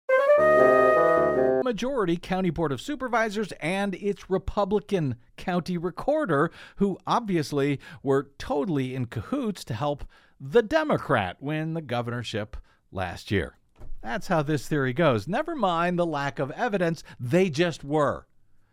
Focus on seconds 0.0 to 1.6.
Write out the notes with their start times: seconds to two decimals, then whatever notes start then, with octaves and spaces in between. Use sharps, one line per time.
0.10 C5
0.19 C#5
0.28 D5
0.37 D2 D#5
0.57 C3
0.77 D2
0.95 E3
1.15 D2
1.35 C3